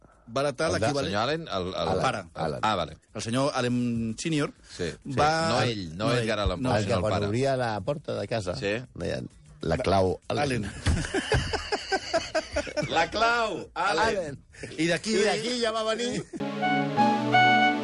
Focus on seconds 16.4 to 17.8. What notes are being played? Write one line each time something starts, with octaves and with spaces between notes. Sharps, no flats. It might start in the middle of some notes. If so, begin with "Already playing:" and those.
Already playing: D3 G#3 C#4
F#5
B2 A3 D4 G#5
F#5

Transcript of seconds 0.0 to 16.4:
va heretar El de- l'equivalent... Senyor Allen? El, el, El pare. El, ah, vale. El senyor Allen Senior Sí, sí. va... No ell, no Edgar Allan Poe, no, el sinó que el quan pare. obria la porta de casa Sí. deien la clau Allen. La clau! Allen. I d'aquí... I d'aquí ja va venir,